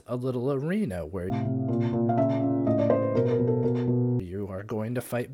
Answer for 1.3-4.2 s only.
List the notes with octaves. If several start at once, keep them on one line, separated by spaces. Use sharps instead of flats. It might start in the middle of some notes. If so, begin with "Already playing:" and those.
Already playing: A2 C3 F5
C3
A#2
A#2
F5
C#3 E5
C#3
A2 D#5
D5
A2 C5
B4
B2 A#4
B4
A#4
B2
A4
B2 A#4
B2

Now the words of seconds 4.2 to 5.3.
you are going to fight